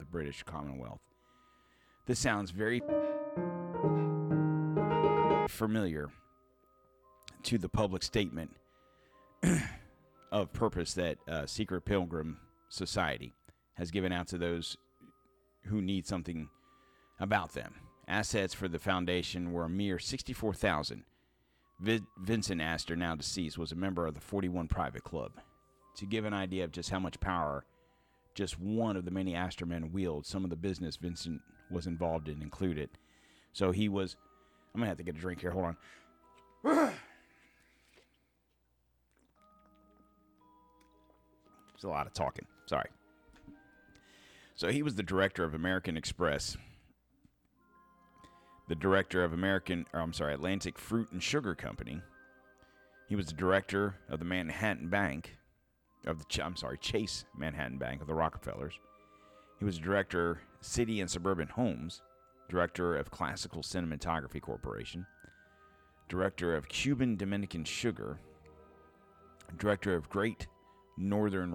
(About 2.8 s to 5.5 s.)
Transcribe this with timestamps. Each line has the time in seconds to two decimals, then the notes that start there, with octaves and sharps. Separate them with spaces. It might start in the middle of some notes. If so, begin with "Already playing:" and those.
Already playing: D4
2.88 D#4 D5
3.36 F3
3.74 A#4
3.83 D#3 G#4
4.31 D#3
4.77 G#3 G#4
4.90 A#4
5.03 G#4
5.17 A#4
5.24 G#3
5.30 G#4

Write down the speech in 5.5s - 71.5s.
familiar to the public statement of purpose that uh, Secret Pilgrim Society has given out to those who need something about them. Assets for the foundation were a mere 64,000. Vi- Vincent Astor, now deceased, was a member of the 41 Private Club. To give an idea of just how much power just one of the many Astor men wield, some of the business Vincent was involved in included. So he was. I'm gonna have to get a drink here. Hold on. There's a lot of talking. Sorry. So he was the director of American Express, the director of American, or I'm sorry, Atlantic Fruit and Sugar Company. He was the director of the Manhattan Bank, of the I'm sorry, Chase Manhattan Bank of the Rockefellers. He was director City and Suburban Homes, director of Classical Cinematography Corporation, director of Cuban Dominican Sugar, director of Great Northern